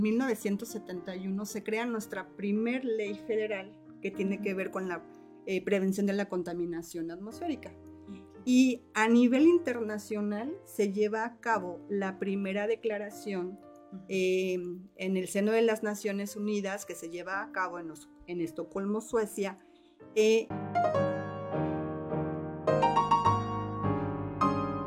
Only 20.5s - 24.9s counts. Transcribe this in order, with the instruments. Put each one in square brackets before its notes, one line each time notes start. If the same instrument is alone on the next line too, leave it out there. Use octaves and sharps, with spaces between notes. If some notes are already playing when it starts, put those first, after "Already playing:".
Already playing: [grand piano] G#2 D#3 G3
[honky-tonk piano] F5
D#5
[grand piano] G#2 D#3 G3 [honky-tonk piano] C#5
[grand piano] F2 D#3 A#3 D#4 G4
F2 D#3 A#3 D#4 G4
[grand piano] G#1 G#2 D#3 A#3 [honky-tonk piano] C5 D#5
[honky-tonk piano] G5 A#5
A#5 C#6
A#5 C#6
[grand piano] G#1 G#2 D#3 A#3 [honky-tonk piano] A#5 C#6
[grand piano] G#1 G2 G3 C#4 G#4
[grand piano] G#1 G2 G3 C#4 G#4 [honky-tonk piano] C6 D#6